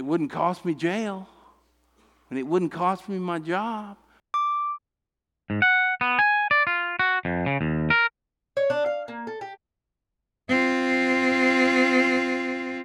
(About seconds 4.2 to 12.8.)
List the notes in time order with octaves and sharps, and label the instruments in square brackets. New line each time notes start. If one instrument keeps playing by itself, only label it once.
[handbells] D6
[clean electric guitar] G#2
F#5
B3
G#5
D5
F4
F#4
F2
C#3
D#2
A#4
[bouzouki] C#5
D4
F5
A#3
A4
G4
[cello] C4 F4